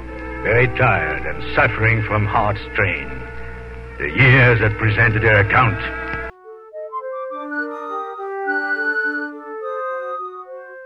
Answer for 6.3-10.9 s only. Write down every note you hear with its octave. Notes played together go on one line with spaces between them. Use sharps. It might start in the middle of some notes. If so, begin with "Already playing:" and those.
Already playing: F#4
A4
A4 D#5
C6
C5
D6
D4 D6
F#6
A#4
D#6
G4
G4
D4 F#6
A4
D4
A4
C5 D#6
F#4
F#4
C5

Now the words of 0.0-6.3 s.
very tired and suffering from heart strain. The years had presented their account.